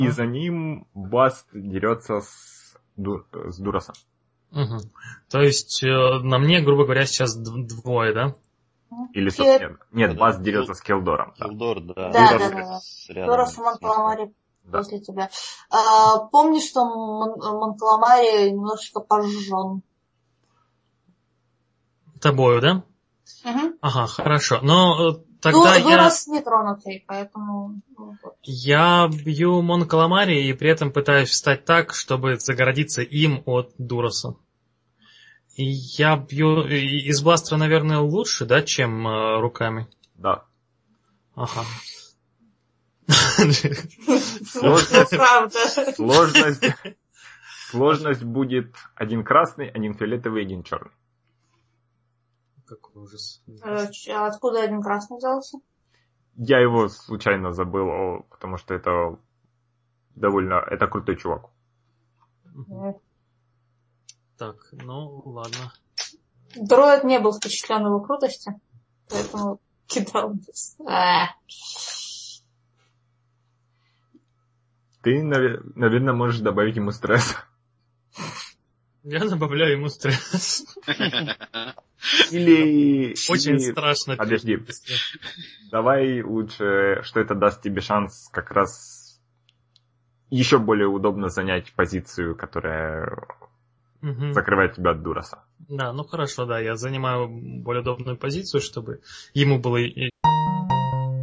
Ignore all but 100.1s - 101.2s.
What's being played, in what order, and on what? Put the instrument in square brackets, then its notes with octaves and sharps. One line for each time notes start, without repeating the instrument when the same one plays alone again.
[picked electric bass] D#3 [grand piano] A#5
[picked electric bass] F#3
[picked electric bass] C3 [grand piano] A#5
[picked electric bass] C3